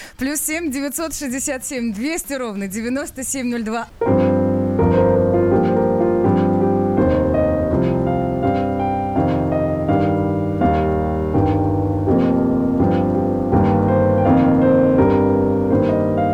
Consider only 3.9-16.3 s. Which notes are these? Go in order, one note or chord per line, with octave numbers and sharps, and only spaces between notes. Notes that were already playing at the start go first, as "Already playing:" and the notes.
A#4
G2 F3 C4 C5
G1 F2 F3 A#4
C5
A#4
A#4
F4
G2 F3 A#3 G4
C5
A#4
F4
G2 F3 C4 G4
G4
F1 D#2 D#3 C5
D#5
C2 C3 F3 C4
F5
G2 G3 C4 F5
G5
F2 C3 D#3 C4 F5
D#5
G2 D#3 G3 F5
D#2 D#3 G3 F5
G1 G2 D#3 G5
F1 F2 F3 A#3 G4
G1 G2 F3 C4 G4
G4
G1 G2 D#3 A#3 G4
C5
G5
F1 F2 D#3 A#3 F5
C5
G1 G2 G3 C4 A#4
G2 D#3 G3 A#3 C5
D#5
F5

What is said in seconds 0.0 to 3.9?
Плюс семь девятьсот шестьдесят семь двести ровно девяносто семь ноль два.